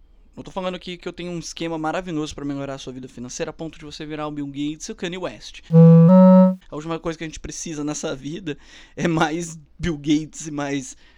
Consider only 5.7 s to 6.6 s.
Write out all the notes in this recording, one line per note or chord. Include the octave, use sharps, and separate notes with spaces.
E3
F#3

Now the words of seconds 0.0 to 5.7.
Não tô falando aqui que eu tenho um esquema maravilhoso para melhorar a sua vida financeira a ponto de você virar o Bill Gates e o Kanye West.